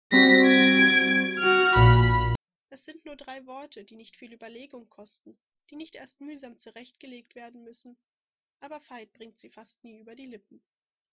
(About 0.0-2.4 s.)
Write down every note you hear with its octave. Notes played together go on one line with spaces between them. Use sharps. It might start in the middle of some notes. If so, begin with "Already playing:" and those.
G3 C4 F#4 A#6 B6
G#6 D7
F#4 F6
A#1 A#2 B5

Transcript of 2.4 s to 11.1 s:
Es sind nur drei Worte, die nicht viel Überlegung kosten, die nicht erst mühsam zurechtgelegt werden müssen, aber Veit bringt sie fast nie über die Lippen.